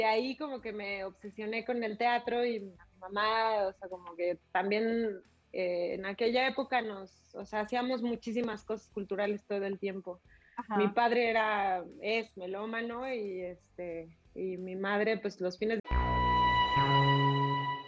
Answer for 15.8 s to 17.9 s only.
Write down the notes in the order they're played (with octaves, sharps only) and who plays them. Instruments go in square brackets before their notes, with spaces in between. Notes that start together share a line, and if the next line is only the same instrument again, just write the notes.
[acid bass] B1 [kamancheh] B5
[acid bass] C#3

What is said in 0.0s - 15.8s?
ahí como que me obsesioné con el teatro y mi mamá, o sea, como que también eh, en aquella época nos, o sea, hacíamos muchísimas cosas culturales todo el tiempo. Mi padre era, es melómano y este, y mi madre pues los fines